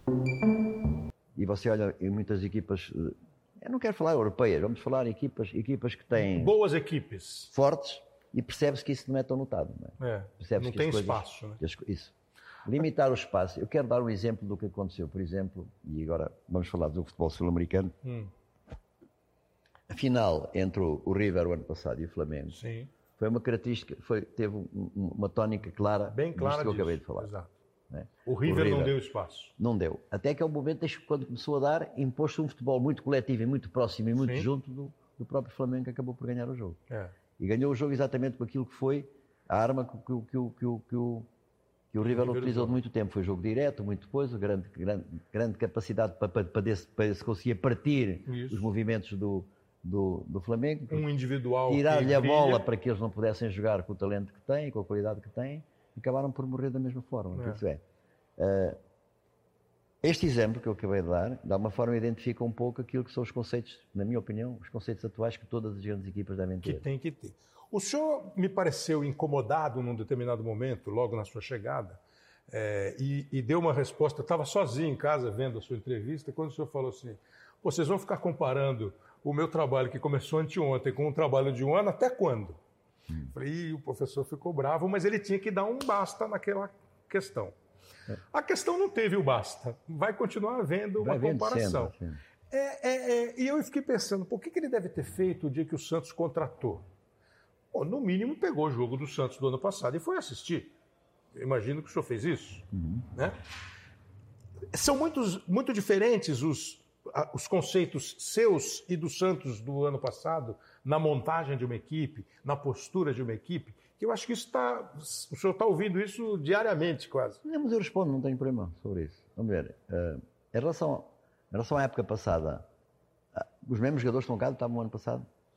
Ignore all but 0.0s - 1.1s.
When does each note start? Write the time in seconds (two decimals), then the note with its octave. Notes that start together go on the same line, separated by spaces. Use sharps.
0.07 C3
0.26 D7
0.43 A3
0.84 D#2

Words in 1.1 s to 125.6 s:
e você olha em muitas equipas, eh, eu não quero falar europeias, vamos falar em equipas, equipas que têm. Boas equipes. Fortes, e percebe-se que isso não é tão notado. Não, é? É, não tem espaço. Né? Isso. Limitar o espaço. Eu quero dar um exemplo do que aconteceu, por exemplo, e agora vamos falar do futebol sul-americano. Hum. A final entre o River o ano passado e o Flamengo Sim. foi uma característica, foi, teve uma tónica clara, bem clara que eu acabei de falar. Exato. Né? O, River o, River não deu espaço. Não deu. Até que é o momento, quando começou a dar, impôs um futebol muito coletivo e muito próximo e muito Sim. junto do, do, próprio Flamengo que acabou por ganhar o jogo. É. E ganhou o jogo exatamente com aquilo que foi a arma que, que, que, que, o, que o River utilizou de muito tempo. Foi jogo direto, muito coisa, grande, grande, grande capacidade para, para, para, para se conseguir partir Isso. os movimentos do, do, do Flamengo. Um individual. Tirar-lhe a bola para que eles não pudessem jogar com o talento que têm, com a qualidade que têm acabaram por morrer da mesma forma. É. Isso é. Uh, este exemplo que eu acabei de dar, de alguma forma, identifica um pouco aquilo que são os conceitos, na minha opinião, os conceitos atuais que todas as grandes equipas devem ter. Que tem que ter. O senhor me pareceu incomodado num determinado momento, logo na sua chegada, é, e, e, deu uma resposta. Estava sozinho em casa vendo a sua entrevista, quando o senhor falou assim: vocês vão ficar comparando o meu trabalho que começou anteontem com o trabalho de um ano até quando? Hum. Falei, o professor ficou bravo, mas ele tinha que dar um basta naquela questão. É. A questão não teve o basta, vai continuar havendo uma comparação. Assim. é, é, é, e eu fiquei pensando, por que, que ele deve ter feito o dia que o Santos contratou? Pô, no mínimo pegou o jogo do Santos do ano passado e foi assistir. Eu imagino que o senhor fez isso. Uhum. Né? São muitos, muito diferentes os, os conceitos seus e do Santos do ano passado na montagem de uma equipe, na postura de uma equipe, que eu acho que isso está. O senhor está ouvindo isso diariamente, quase. Não, mas eu respondo, não tenho problema sobre isso. Vamos ver. Uh, em, relação, em relação à época passada, uh, os mesmos jogadores estão cá estavam no ano passado?